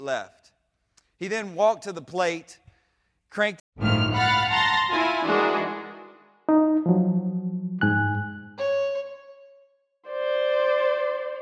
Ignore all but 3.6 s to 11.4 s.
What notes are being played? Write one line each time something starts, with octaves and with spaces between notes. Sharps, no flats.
G1 C#2 A2 D#3 F3 F6
F5 F#5 B5 F6 F#6 A6
A5 A#5 C6 A6 A#6
E4 F4 G#5
D#3 E3 G#3 D4 F#4 G#4
D#4
F3 F#3
G#2 G#5 F#6
C#5
C5 D5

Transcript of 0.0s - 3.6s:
left. He then walked to the plate, cranked